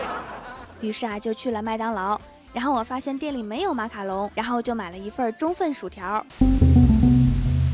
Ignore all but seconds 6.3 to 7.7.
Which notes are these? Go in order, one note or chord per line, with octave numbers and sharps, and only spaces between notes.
F#1 C4
E2 C3 C4
B3
C2
A3
C3 B3
F#1
E2 C3